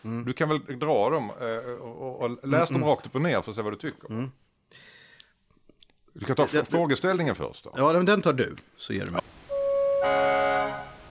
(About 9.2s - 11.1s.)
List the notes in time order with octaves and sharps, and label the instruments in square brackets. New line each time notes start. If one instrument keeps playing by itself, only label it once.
[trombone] C#5
[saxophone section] C#3 G#3 F#5